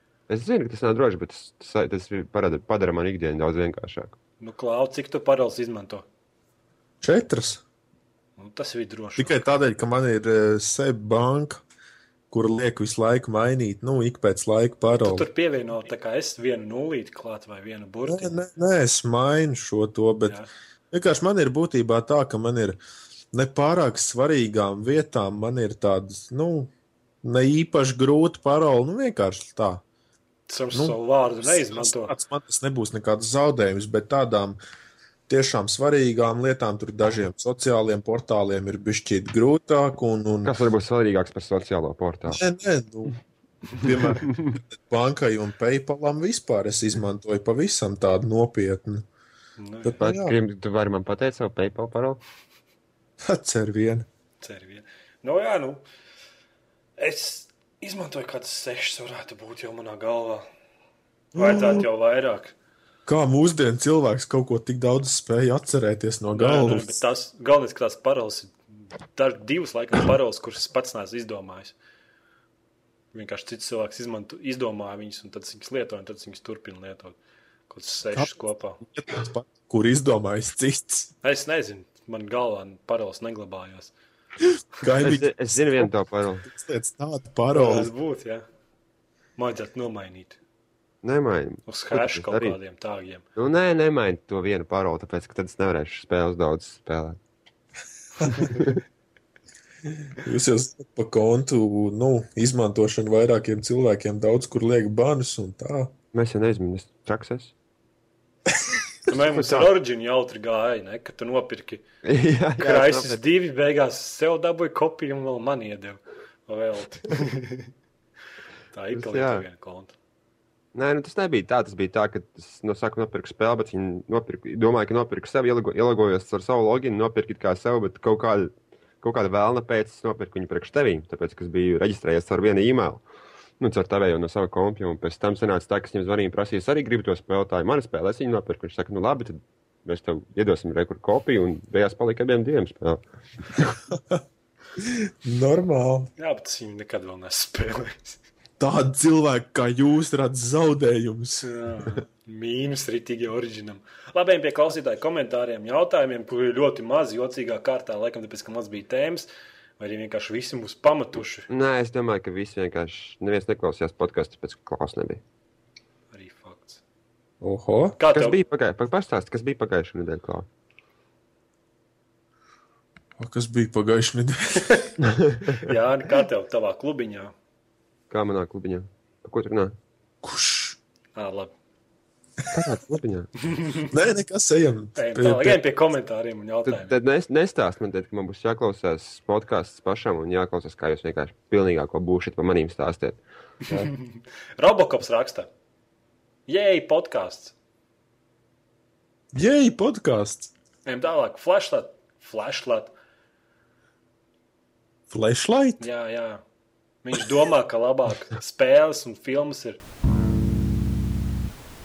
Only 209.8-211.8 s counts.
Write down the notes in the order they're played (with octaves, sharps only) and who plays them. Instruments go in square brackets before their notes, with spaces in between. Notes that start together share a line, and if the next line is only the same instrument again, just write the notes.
[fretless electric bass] C2 F#2 A2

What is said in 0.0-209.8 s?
Es zinu, ka tas nav droši, bet tas, tas, tas ir parada, padara man ikdienu daudz vienkāršāku. Nu, Klau, cik tu paroles izmanto? Četras. Nu, tas ir droši. Tikai tādēļ, ka man ir uh, seba banka, kur liek visu laiku mainīt, nu, ik pēc laika Tu paroli. tur pievieno tā kā es vienu nulīti klāt vai vienu Nē, burti. nē, nē, es mainu šo to, bet Jā. vienkārši man ir būtībā tā, ka man ir ne pārāk svarīgām vietām, man ir tādas, nu, ne īpaši grūti paroli, nu, vienkārši tā. Savu, Nu, savu vārdu neizmanto. Tas, man tas nebūs nekāds zaudējums, bet tādām tiešām svarīgām lietām, tur dažiem sociāliem portāliem ir bijis grūtāk. Un, un, Kas var būt svarīgāks par sociālo portālu? nē, nē, nu, piemēram, bankai un PayPalam vispār es izmantoju pavisam tādu nopietnu. Nu, nu, jā, gribi- tu vari man pateikt savu PayPal paroli? atcer vienu. Cer vien. Nu, jā, nu. Es izmantoju kādas sešas, varētu būt jau manā galvā. Tā jau vairāk? Kā mūsdienu cilvēks kaut ko tik daudz spēja atcerēties no galvas? bet tās galvenais, ka tās paroles ir dar, divas laikam paroles, kuras es pats neesmu izdomājis. Vienkārši cits cilvēks izmanto, izdomāja viņus, un tad viņas lieto, un tad viņas turpina lietot. Kaut kas sešas kopā. Kur izdomājis cits? Es nezinu, man galvā parols neglabājās. Es, Gaidīt, es zinu vienu to paroli. tādu paroli. Tas būtu, jā. Vajadzētu nomainīt Nemaini. uz hash kaut Arī. kādiem tāgiem. Nu, nē, nemaini to vienu paroli, tāpēc, ka tad es nevarēšu spēles daudz spēlēt. Jūs jau par kontu nu, izmantošanu vairākiem cilvēkiem, daudz kur liek banus un tā. Mēs jau neizmanām, es trakses. Vai mums ar originu jautri gāja, ne? Kad tu nopirki jā, Kraisis divi, beigās sev dabūja kopiju un vēl man iedeva velti. tā ir Tas kaut jā. kāda viena konta. Nē, nu, tas nebija tā. Tas bija tā, ka es no sākuma nopirku spēli, bet viņi nopirka, domāju, ka nopirku sev, ielago, ielagojos ar savu loginu, nopirku kā sev, bet kaut kāda, kaut kāda vēlna pēc es nopirku viņu priekš tevīm, tāpēc, ka es biju reģistrējies ar vienu e-mailu. Nu, caur tevēju no sava kompja, un pēc tam sanāca tā, ka es viņam zvanīju, prasīju, arī gribu to spēlētāju. Man spēlē, es viņu nopirku. Viņš saka, nu labi, tad mēs tev iedosim rekur kopiju, un beigās palika abiem diviem spēlē. Normāli. Jā, bet es viņu nekad vēl nespēlēju. Tādi cilvēki kā jūs redzat zaudējumus. Mīnus ritīgi oriģinam. Labi, ejam pie klausītāju komentāriem, jautājumiem, kuri ir ļoti mazi, jocīgā kārtā, laikam, tāpēc, ka mums bija tēmas, vai arī vienkārši visi mūs pamatuši. Nē, es domāju, ka visi vienkārši neviens neklausījās podkāstu, tāpēc, ka klaus nebija. Arī fakts. Oho, Kā Kas tev bija pagājušajā? Pastāst, kas bija pagājušajā nedēļā? Klau? O, kas bija pagājušajā nedēļā? Jā, kā tev tavā klubiņā? Kā manā klubiņā? Par ko tur runā? Kurš? Ā, labi. Kādā klubiņā? Nē, nekas ejam. Ejam Pie- pie- pie komentāriem un Tad, jautājumiem. tad nes, nestāst man, tad, ka man būs jāklausās podkāsts pašam un jāklausās, kā jūs vienkārši pilnīgāko būšat par manīm stāstiet. Robokops raksta. Jēj, podkāsts. Jēj, podkāsts. Ejam tālāk. Flashlight. Flashlight. Flashlight. Jā, jā. Viņš domā, ka labāk spēles un filmas ir